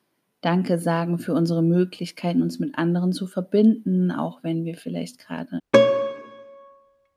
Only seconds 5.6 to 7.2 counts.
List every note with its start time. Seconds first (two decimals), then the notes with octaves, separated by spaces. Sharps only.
5.74 C#5